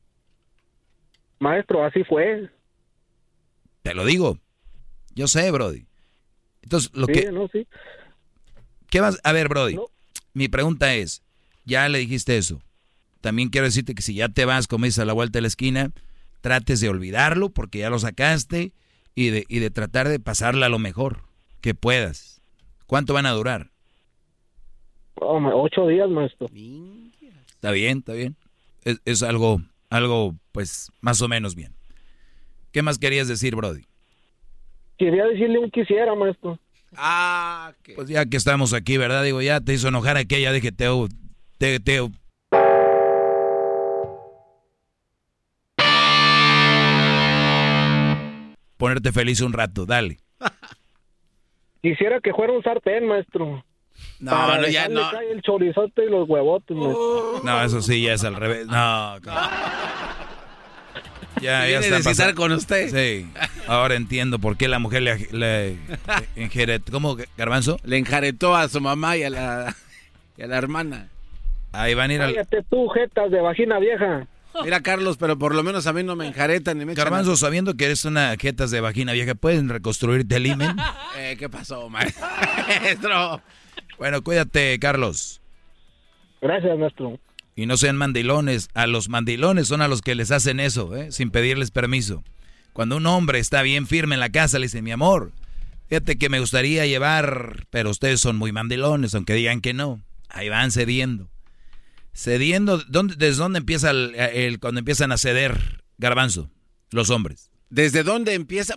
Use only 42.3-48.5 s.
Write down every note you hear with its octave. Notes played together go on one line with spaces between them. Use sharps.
G4 A#4 C#5 E5 G5 G#5
D2 D5